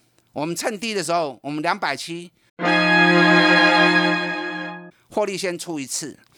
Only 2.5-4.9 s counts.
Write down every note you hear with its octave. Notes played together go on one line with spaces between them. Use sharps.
F3 D#4 G#5